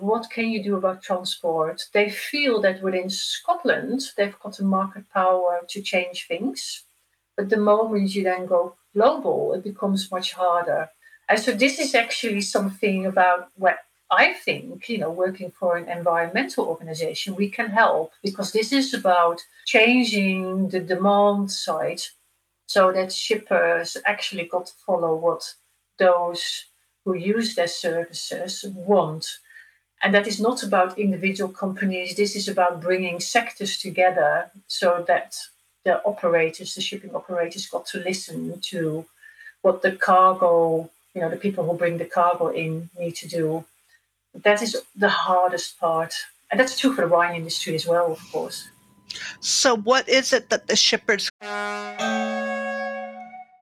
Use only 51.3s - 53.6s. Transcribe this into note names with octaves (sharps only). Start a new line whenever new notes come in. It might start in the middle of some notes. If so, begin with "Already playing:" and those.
G#3 F#5
A3 C#5 D#5 G5